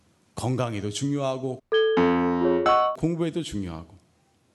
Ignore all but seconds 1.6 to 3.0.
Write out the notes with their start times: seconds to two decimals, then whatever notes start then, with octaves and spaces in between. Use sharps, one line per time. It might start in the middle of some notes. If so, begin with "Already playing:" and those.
1.72 A4 G#6 G7
1.97 F2
2.41 F4 G#4 C#5
2.66 D#5 F#5 C#6 E6